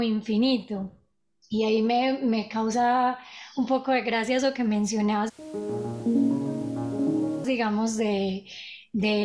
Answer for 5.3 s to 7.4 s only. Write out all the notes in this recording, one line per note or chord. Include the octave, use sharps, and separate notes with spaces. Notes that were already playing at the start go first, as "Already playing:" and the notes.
D#4
G#3
A#2
A#2
A#2
A#3
C#4 D#4
C#3
D#4
A#2
A#2
G#3
C#4
D#3 D#4
C#4